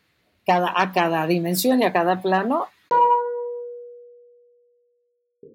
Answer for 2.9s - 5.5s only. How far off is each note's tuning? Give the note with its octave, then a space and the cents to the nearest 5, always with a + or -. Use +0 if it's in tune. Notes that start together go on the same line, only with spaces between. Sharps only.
B4 -40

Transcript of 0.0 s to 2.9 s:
Cada, a cada dimensión y a cada plano,